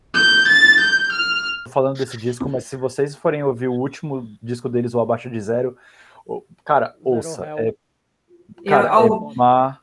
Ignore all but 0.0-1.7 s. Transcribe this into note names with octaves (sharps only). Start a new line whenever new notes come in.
G6
A6
G6
F6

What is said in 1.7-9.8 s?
falando desse disco, mas se vocês forem ouvir o último disco deles, o Abaixo de Zero, cara, Zero ouça. É, cara, eu, ao, é.